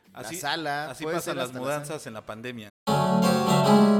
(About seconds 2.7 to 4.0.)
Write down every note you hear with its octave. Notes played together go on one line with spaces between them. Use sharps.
D3 F#3 A3 C#4
F#3 F#4 G4 C5 C#5 F5
D3 F#3 A3 E5 F5 A#5
G3 G#3 C#4 E4 G#4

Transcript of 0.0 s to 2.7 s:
la sala. Así pasan las la mudanzas en la pandemia,